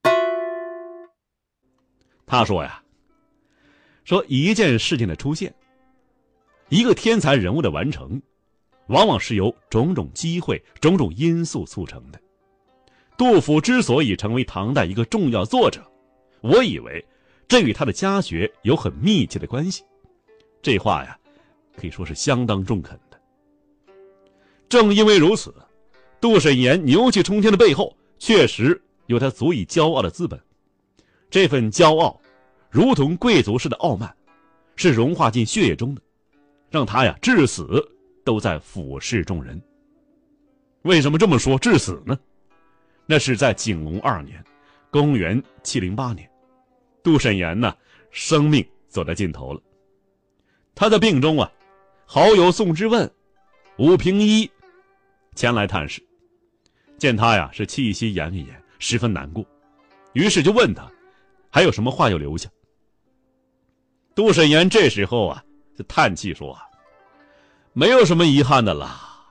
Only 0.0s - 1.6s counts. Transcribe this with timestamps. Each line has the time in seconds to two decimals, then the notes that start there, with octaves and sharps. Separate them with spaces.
0.05 F4 F#4 E5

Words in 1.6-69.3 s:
他说呀，说一件事情的出现，一个天才人物的完成，往往是由种种机会、种种因素促成的。杜甫之所以成为唐代一个重要作者，我以为这与他的家学有很密切的关系。这话呀，可以说是相当中肯的。正因为如此，杜审言牛气冲天的背后，确实有他足以骄傲的资本。这份骄傲，如同贵族式的傲慢，是融化进血液中的，让他呀至死都在俯视众人。为什么这么说？至死呢？那是在景隆二年，公元七零八年，杜审言呢，生命走到尽头了。他的病中啊，好友宋之问、武平一前来探视，见他呀是气息奄奄，十分难过，于是就问他。还有什么话要留下？杜审言这时候啊，就叹气说啊：“没有什么遗憾的了，